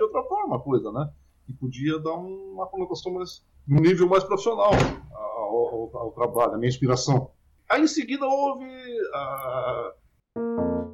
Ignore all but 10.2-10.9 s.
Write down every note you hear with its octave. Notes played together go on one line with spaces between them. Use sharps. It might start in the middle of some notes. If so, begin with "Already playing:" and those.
A#3
F2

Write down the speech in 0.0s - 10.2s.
outra forma a coisa, né? E podia dar uma conotação mais, um nível mais profissional ao, ao, ao trabalho, a minha inspiração. Aí em seguida houve. A,